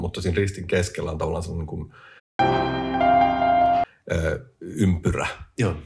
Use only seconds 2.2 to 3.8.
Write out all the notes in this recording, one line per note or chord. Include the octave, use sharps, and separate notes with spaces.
C2 C3 F3 C4 G4 G5
G5
F5
G5
F5
F5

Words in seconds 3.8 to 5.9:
ö, ympyrä. Joo.